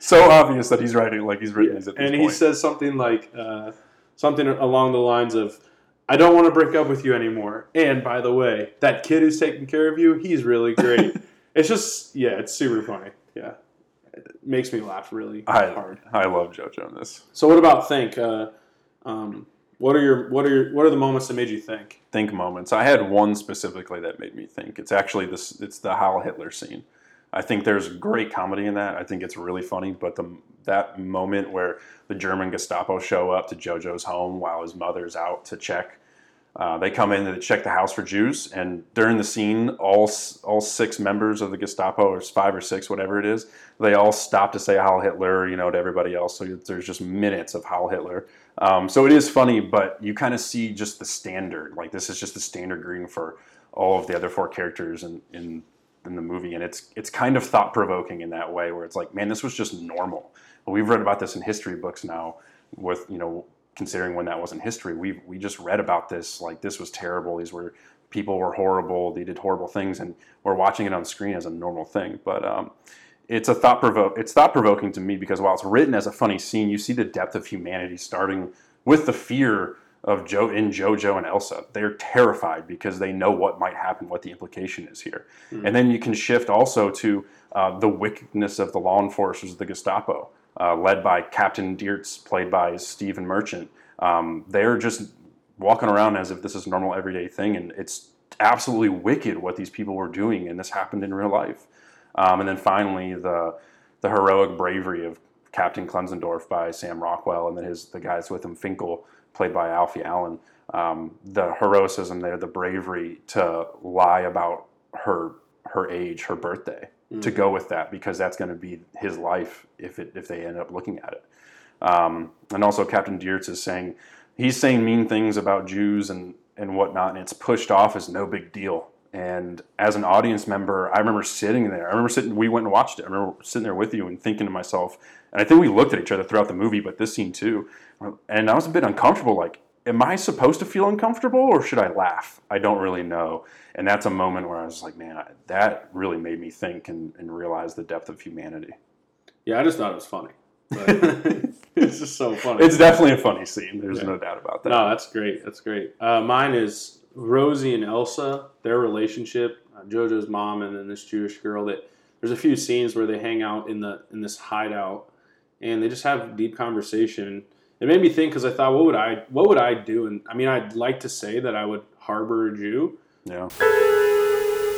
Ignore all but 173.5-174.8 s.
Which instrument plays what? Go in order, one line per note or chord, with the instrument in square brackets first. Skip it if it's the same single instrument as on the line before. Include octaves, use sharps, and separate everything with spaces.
[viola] G#4 [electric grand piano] A4 B4 G#6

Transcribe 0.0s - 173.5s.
So obvious that he's writing like he's written these at and point. he says something like uh, something along the lines of i don't want to break up with you anymore and by the way that kid who's taking care of you he's really great it's just yeah it's super funny yeah it makes me laugh really I, hard I love JoJo in this. so what about think uh, um, what are your what are your what are the moments that made you think think moments. I had one specifically that made me think. It's actually this. It's the Heil Hitler scene. I think there's great comedy in that. I think it's really funny. But the that moment where the German Gestapo show up to JoJo's home while his mother's out to check. Uh, they come in to check the house for Jews, and during the scene, all all six members of the Gestapo, or five or six, whatever it is, they all stop to say Heil Hitler, you know, to everybody else. So there's just minutes of Heil Hitler. Um, so it is funny, but you kind of see just the standard. Like this is just the standard greeting for all of the other four characters in, in in the movie, and it's it's kind of thought provoking in that way, where it's like, man, this was just normal. We've read about this in history books now, with you know, considering when that was in history. We we just read about this like this was terrible. These were people were horrible. They did horrible things, and we're watching it on screen as a normal thing. But um, it's a thought provoke. It's thought provoking to me because while it's written as a funny scene, you see the depth of humanity starting with the fear of Joe in JoJo and Elsa. They're terrified because they know what might happen, what the implication is here. And then you can shift also to uh, the wickedness of the law enforcers of the Gestapo, uh, led by Captain Deertz, played by Stephen Merchant. Um, they're just walking around as if this is a normal everyday thing, and it's absolutely wicked what these people were doing, and this happened in real life. Um, and then finally, the the heroic bravery of Captain Klenzendorf by Sam Rockwell, and then his the guys with him, Finkel, played by Alfie Allen. um, the heroism there, the bravery to lie about her her age, her birthday, to Mm. go with that because that's going to be his life if it if they end up looking at it. Um, and also, Captain Deertz is saying he's saying mean things about Jews and and whatnot, and it's pushed off as no big deal. And as an audience member, I remember sitting there. I remember sitting. We went and watched it. I remember sitting there with you and thinking to myself, and I think we looked at each other throughout the movie, but this scene too. And I was a bit uncomfortable. Like, am I supposed to feel uncomfortable or should I laugh? I don't really know. And that's a moment where I was like, man, that really made me think and, and realize the depth of humanity. Yeah, I just thought it was funny. It's just so funny. It's definitely a funny scene. There's Yeah. no doubt about that. No, that's great. That's great. Uh, mine is Rosie and Elsa, their relationship, uh, JoJo's mom, and then this Jewish girl. That there's a few scenes where they hang out in the in this hideout, and they just have deep conversation. It made me think because I thought, what would I what would I do? And I mean, I'd like to say that I would harbor a Jew Yeah.